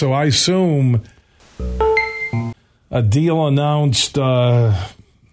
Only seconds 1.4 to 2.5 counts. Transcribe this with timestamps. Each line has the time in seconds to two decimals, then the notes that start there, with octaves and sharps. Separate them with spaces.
1.60 B1
1.81 A4
1.97 C7
2.33 A#2